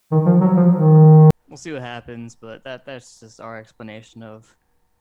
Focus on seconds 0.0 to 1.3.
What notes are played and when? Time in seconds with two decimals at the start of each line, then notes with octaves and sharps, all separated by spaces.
0.12 D#3
0.26 F3
0.41 F#3
0.57 F3
0.72 D#3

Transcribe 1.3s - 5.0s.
we'll see what happens, but that that's just our explanation of